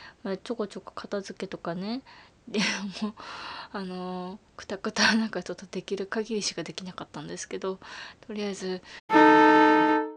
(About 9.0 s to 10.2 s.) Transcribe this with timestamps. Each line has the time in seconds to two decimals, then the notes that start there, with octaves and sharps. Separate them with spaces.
9.11 D#4 A4